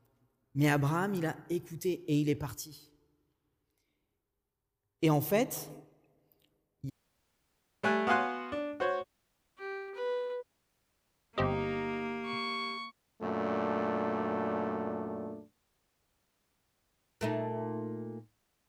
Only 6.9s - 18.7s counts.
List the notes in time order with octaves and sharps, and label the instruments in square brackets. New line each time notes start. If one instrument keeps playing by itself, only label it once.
[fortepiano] G3 A3 G#5 F#6
B3 F#4 F5 G#5 C6 F#6
D4
F#4 C5 C#5
[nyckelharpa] G4
B4
[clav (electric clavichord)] G1 C4 D#5 [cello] A#3 [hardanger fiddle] D#4 [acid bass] G4
[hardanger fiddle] C#6
[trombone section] F#2 A#2 A3 D4
[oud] A#2 A3 D#4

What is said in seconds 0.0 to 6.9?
mais Abraham, il a écouté et il est parti. Et en fait, il